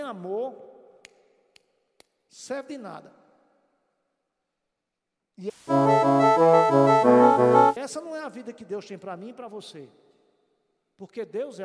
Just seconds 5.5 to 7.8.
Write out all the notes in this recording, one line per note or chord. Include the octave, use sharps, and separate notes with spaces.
C#3 E4
A4 E5
C#3 E4
A4 E5
E3 E4
A4 E5
C#3 E4
A4 E5
B2 A3
C#4 A4
B2 A3
C#4 A4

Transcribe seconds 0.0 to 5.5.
amor, serve de nada. E